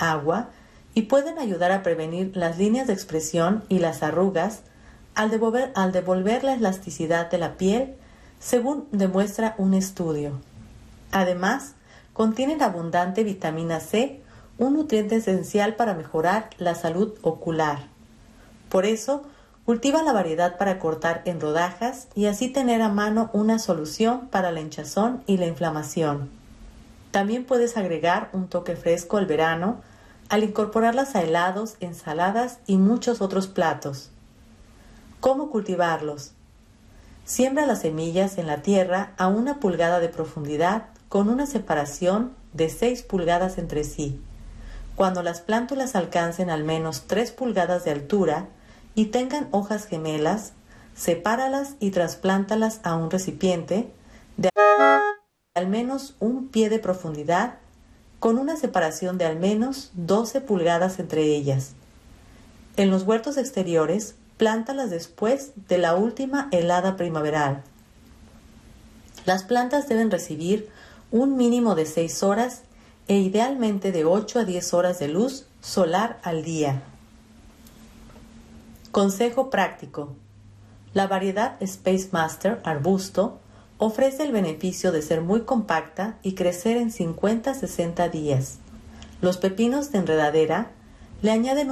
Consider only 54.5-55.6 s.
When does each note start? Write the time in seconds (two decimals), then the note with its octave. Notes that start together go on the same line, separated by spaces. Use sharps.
54.57 G#4 D#5
54.79 C#4 E5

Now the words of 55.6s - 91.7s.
al menos un pie de profundidad con una separación de al menos 12 pulgadas entre ellas. En los huertos exteriores, plántalas después de la última helada primaveral. Las plantas deben recibir un mínimo de 6 horas e idealmente de 8 a 10 horas de luz solar al día. Consejo práctico. La variedad Space Master arbusto ofrece el beneficio de ser muy compacta y crecer en 50-60 días. Los pepinos de enredadera le añaden